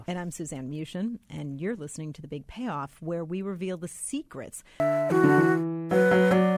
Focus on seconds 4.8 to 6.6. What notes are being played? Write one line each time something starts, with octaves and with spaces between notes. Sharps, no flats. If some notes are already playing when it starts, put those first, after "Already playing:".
Already playing: D3 E5
E3 F#4
D3
E3
F#3 B4
F#3
F#3 D5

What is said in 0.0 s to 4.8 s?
And I'm Suzanne Mushin, and you're listening to The Big Payoff, where we reveal the secrets